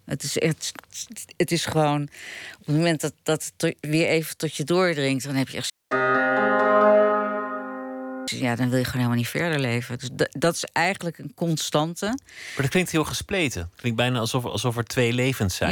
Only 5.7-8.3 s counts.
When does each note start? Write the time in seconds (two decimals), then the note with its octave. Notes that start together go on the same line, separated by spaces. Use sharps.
5.91 C3 D#5
6.14 C3
6.36 G#3
6.59 G#3
6.81 G#3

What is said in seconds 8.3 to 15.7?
ja, dan wil je gewoon helemaal niet verder leven. Dus dat, dat is eigenlijk een constante. Maar dat klinkt heel gespleten. Het klinkt bijna alsof, alsof er twee levens zijn.